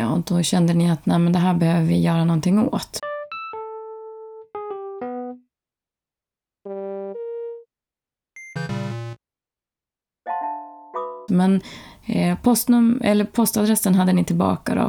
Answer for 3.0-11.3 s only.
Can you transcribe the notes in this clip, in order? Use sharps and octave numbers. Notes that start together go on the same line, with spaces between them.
D5
E6
A4
G#4
G4
B3
G3
A#4
C7
C#3 E3 G6
A#2 C#3 G3
A#2
C5 D#5 F5 F#5 A5 C6
D4 E5 A5
F#4 B4 E5 B5 D6 D#6